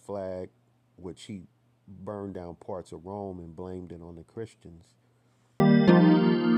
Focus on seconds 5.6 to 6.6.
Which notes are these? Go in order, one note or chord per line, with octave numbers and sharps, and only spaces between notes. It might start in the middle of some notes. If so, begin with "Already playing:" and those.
Already playing: D#3 G3 A#3 G4
F3 A#3 D#4 F4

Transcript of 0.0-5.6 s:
flag, which he burned down parts of Rome and blamed it on the Christians,